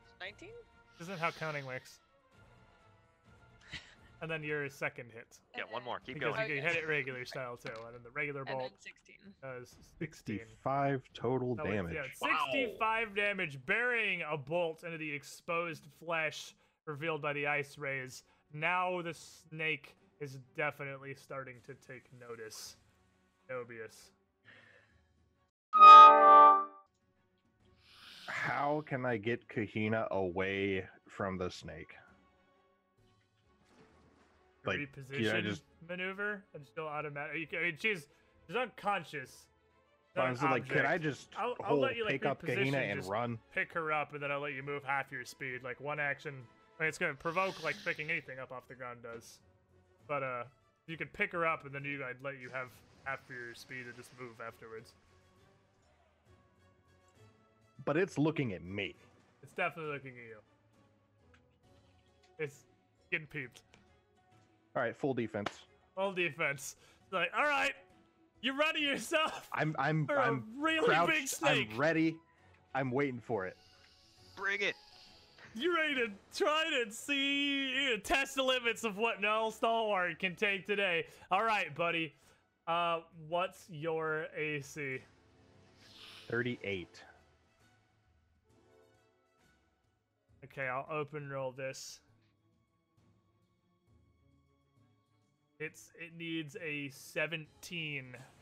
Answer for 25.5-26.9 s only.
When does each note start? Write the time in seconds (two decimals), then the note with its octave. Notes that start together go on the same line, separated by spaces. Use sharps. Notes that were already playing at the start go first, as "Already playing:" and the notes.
25.75 A3 D4 G4 D#6
26.19 D6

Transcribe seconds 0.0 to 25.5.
19? This isn't how counting works. And then your second hit. Yeah, one more. Keep Because going. you can Okay. hit it regular style too. And then the regular bolt. And bolt then 16. does 16. 65 total So it's- damage. Yeah, 65 damage, burying a bolt into the exposed flesh revealed by the ice rays. Now the snake is definitely starting to take notice. Nobius.